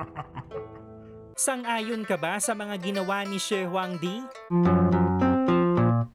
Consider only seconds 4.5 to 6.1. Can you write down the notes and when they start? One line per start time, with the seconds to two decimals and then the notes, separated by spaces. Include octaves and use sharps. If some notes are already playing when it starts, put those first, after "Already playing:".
Already playing: F3
4.65 F#2
4.92 F#2
5.22 C4
5.48 F3
5.77 A#2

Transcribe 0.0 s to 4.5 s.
Sang-ayon ka ba sa mga ginawa ni Shi Huangdi?